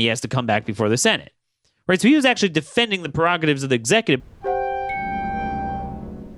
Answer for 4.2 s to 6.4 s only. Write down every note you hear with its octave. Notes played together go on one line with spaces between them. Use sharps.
G4 C5 F#5 G5
F1 C#2 F#3 C#7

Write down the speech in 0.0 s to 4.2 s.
he has to come back before the Senate. Right? So he was actually defending the prerogatives of the executive